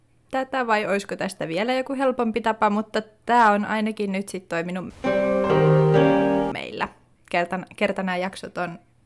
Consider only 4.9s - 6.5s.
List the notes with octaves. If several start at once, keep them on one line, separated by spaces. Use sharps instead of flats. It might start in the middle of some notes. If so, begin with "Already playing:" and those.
G3 C4
C5
D#3 G4 A#4
G3 A#3 C#4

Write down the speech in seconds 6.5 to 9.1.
meillä. Kertana, kertana jaksot on